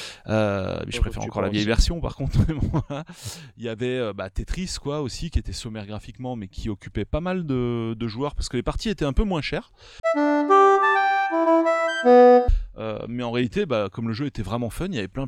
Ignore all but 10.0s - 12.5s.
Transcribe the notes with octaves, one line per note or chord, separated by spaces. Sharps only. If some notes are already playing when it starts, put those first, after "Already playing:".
E5
D4
G4
A5
G5
E4
E4
E5
G6
B3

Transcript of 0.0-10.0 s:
Euh, mais je préfère encore la vieille aussi. version, par contre. il y avait bah, Tetris, quoi, aussi, qui était sommaire graphiquement, mais qui occupait pas mal de, de joueurs parce que les parties étaient un peu moins chères.